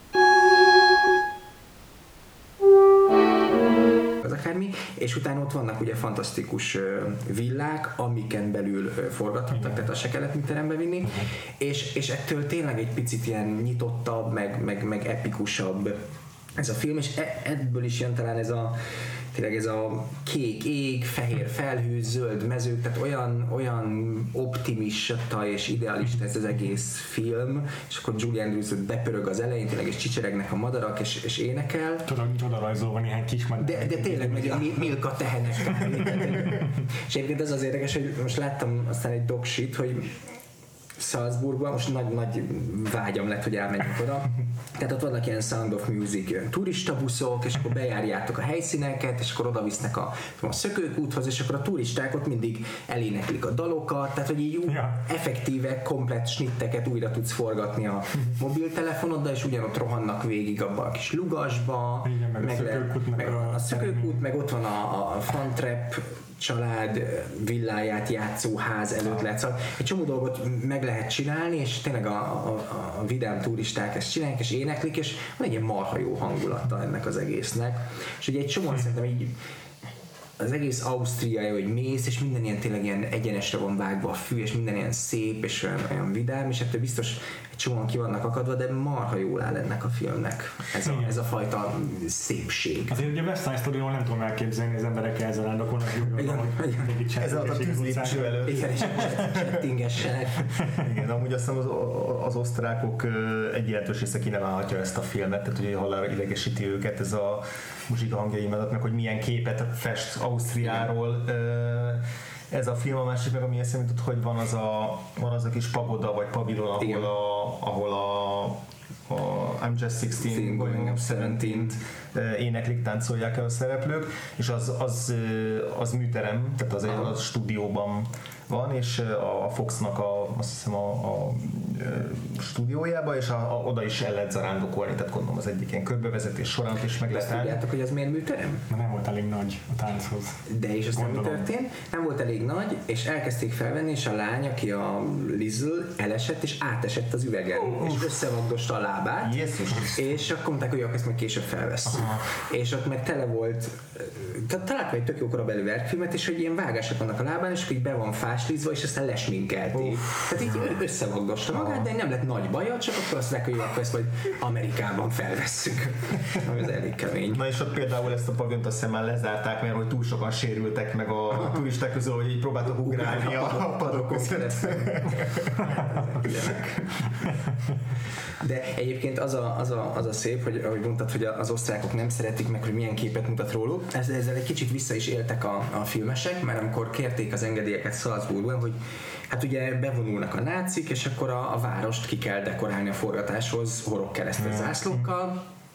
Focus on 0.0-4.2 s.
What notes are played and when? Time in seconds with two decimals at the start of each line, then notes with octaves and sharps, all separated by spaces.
0.15 F#4 G#5
2.62 G4
3.08 D2 D3 A3 E4 F#4 G4
3.49 A2 C#3 A#3 E4